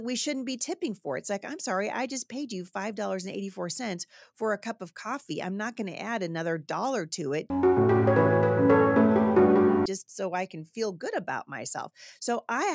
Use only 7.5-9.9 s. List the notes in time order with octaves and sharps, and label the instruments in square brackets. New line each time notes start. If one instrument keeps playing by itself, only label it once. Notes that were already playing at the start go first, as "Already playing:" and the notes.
Already playing: [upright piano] F#2 C#4
[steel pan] F#4
[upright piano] A2
[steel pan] G4
C#5
[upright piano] E3 [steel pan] B4
[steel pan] B4
[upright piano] F#2
[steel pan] A4 C#5
[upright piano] A3 [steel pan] B4
[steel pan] G4
[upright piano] G2 [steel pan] F#4
[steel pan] G4